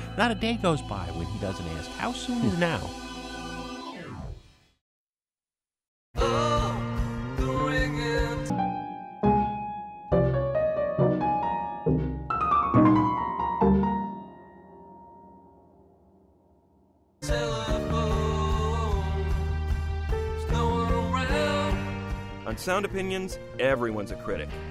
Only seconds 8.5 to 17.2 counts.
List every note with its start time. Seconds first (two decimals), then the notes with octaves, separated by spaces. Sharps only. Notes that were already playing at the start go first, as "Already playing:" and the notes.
Already playing: B2 F#3 B3 D4 G#5
8.58 G5
9.23 C#2 B2 G#3 G#5
10.11 C2 C3 F3 D5
10.34 C#5
10.55 D#5
10.77 D5
10.98 C#3 F#3 B3 D#4 D5
11.21 G#5
11.43 A#5
11.86 C2 C3 D#3
12.30 E6
12.41 D#6
12.51 D6
12.63 C#6
12.74 C2 A#2 G3 B3 D#4 C#6
12.85 C6
12.96 B5
13.17 A#5
13.39 A#5
13.61 D2 D3 G3 A#3 A5
13.83 A#5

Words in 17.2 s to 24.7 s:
Sound Opinions, everyone's a critic.